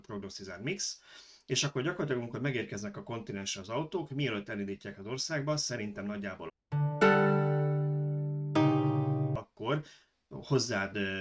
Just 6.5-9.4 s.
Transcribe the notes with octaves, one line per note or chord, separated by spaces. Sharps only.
D3
G3 A4 F#5
A#2 C#3 D#4 G4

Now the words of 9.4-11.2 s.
akkor hozzád